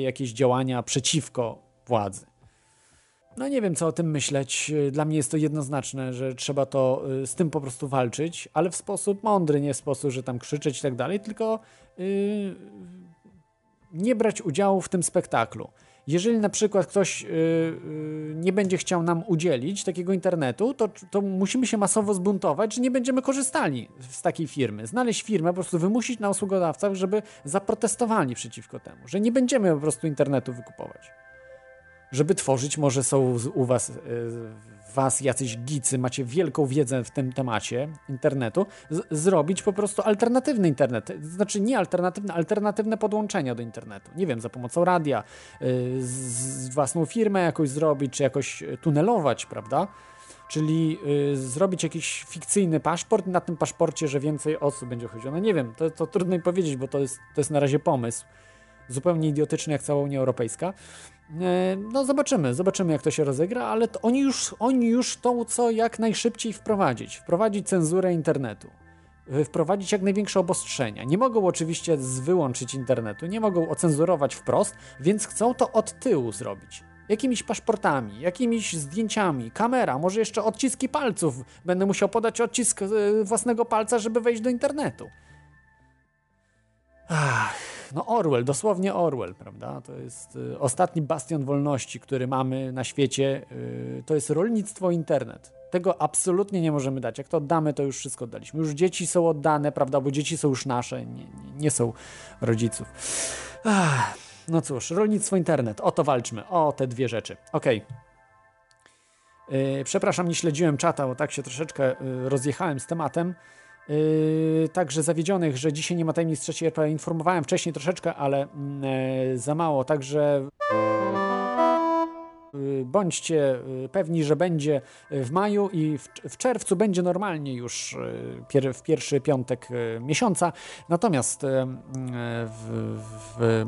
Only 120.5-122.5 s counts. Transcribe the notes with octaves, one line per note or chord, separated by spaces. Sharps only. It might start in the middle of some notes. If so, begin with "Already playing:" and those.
D5
A2 C5
G3
D5
B3
E4 E5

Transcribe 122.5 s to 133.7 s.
yy, bądźcie yy, pewni, że będzie w maju i w, w czerwcu będzie normalnie już yy, pier, w pierwszy piątek miesiąca. Natomiast w, w,